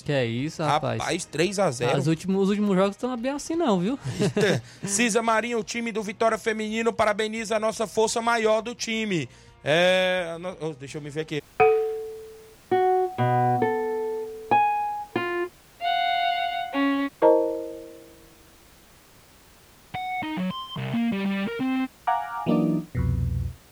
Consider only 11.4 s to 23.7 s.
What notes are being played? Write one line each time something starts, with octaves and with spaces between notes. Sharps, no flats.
A4 F#5
F#4
B2
A4
G#5
F4
F5 F#5
C#4
E4 A#4 C5 D#5 A5 A#5
F#5
D#4
F#3
C6
C2
A#3
G3
G3
A#4
C4
F5 F#5 G#5 A#5 D6 F6
E3 F#3 A#3 D4 D#4 D5
C2 F2 B2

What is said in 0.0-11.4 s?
Que é isso, rapaz. Rapaz, 3 a 0 As últimos, os últimos jogos estão bem assim, não, viu? Cisa Marinho, o time do Vitória Feminino, parabeniza a nossa força maior do time. É, oh, deixa eu me ver aqui.